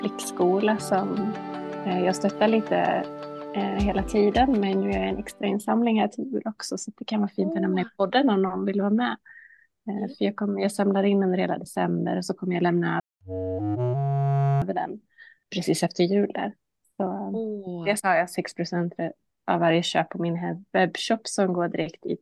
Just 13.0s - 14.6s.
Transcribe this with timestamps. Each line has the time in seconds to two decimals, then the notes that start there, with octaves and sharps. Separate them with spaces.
13.23 F#2
13.59 G#2
13.76 B2
13.94 C#3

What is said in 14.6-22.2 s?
över den precis efter jul där. Så oh. dels har jag 6% av varje köp på min webbshop som går direkt dit.